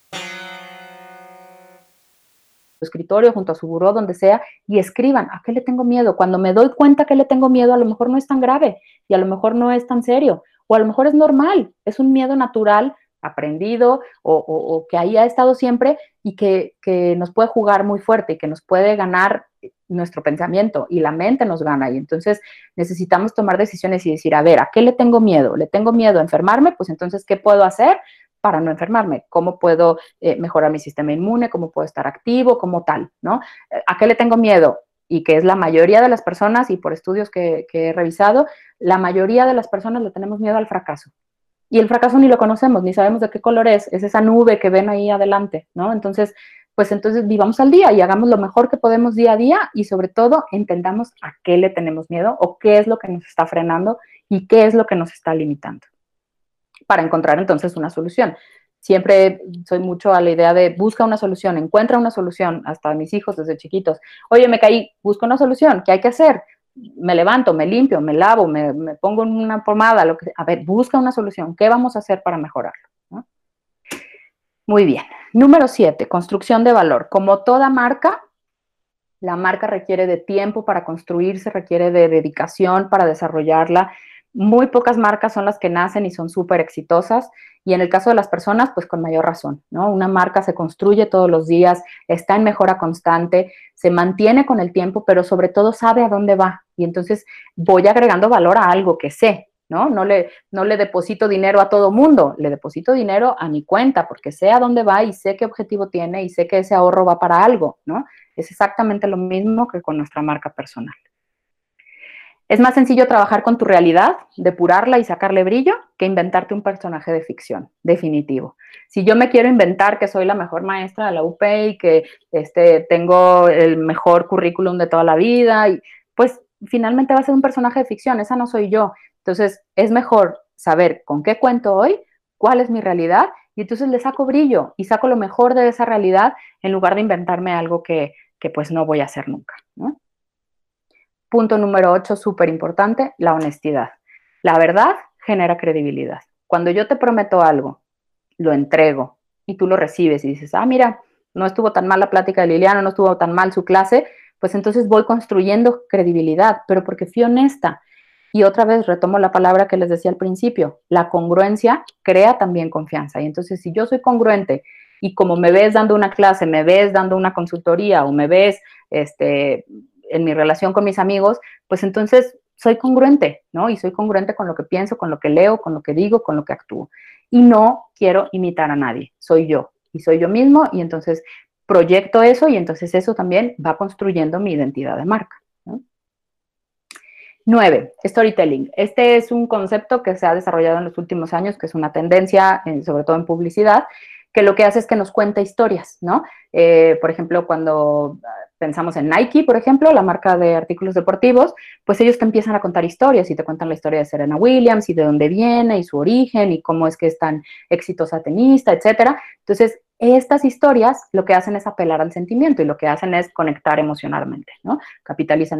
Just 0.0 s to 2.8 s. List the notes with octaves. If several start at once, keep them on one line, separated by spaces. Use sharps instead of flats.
F3 F#3